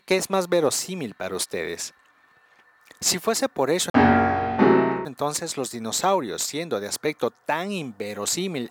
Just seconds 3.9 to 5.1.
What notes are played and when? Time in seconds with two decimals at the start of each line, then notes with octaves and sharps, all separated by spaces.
3.94 A#1 F#2 A#2 C#3
4.58 C3 E3 F#3 G#3 A3